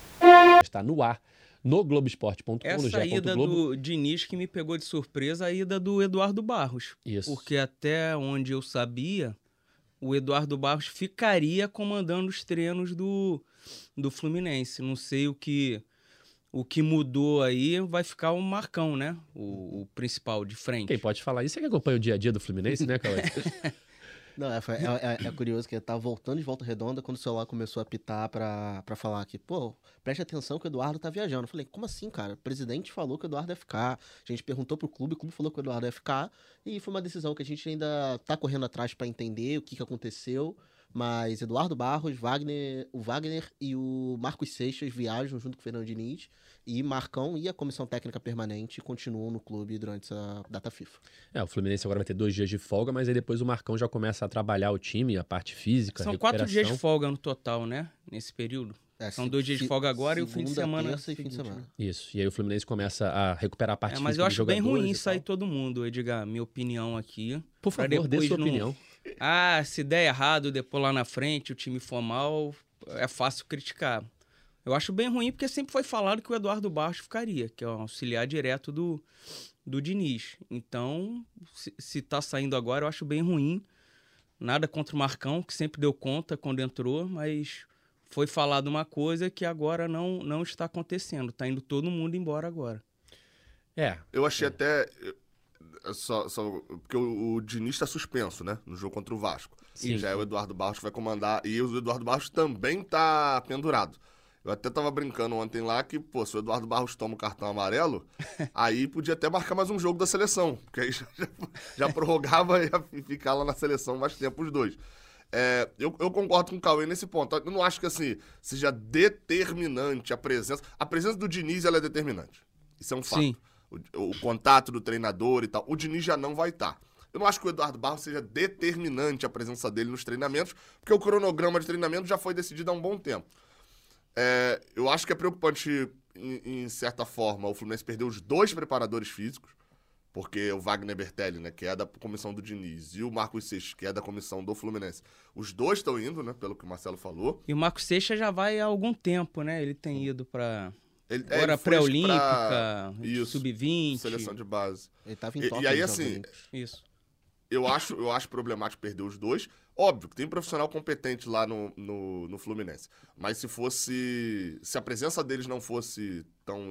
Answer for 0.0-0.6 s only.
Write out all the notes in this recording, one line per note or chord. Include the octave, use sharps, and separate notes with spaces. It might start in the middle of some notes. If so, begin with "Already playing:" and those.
F4